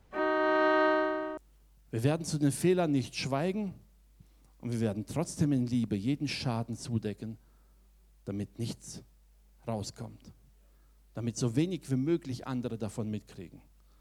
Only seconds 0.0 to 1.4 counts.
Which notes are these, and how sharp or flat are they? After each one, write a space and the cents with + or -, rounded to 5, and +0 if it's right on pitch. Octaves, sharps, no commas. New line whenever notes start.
D#4 +0 F#4 +40